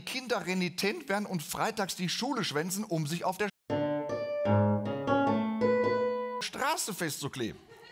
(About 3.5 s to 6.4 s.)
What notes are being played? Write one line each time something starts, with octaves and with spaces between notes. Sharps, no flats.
D3
D5
G#2
C#3
C#4
A3
B4
B4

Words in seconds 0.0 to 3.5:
Kinder renitent werden und freitags die Schule schwänzen, um sich auf der